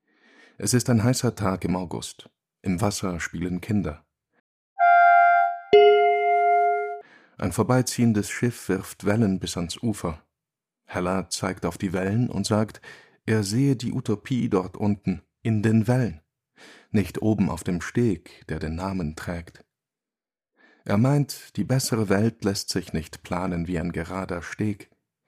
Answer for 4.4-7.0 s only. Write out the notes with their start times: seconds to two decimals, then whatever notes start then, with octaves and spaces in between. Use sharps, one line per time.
4.79 F5 G5
5.73 G#4 F5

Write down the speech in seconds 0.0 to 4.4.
Es ist ein heißer Tag im August. Im Wasser spielen Kinder.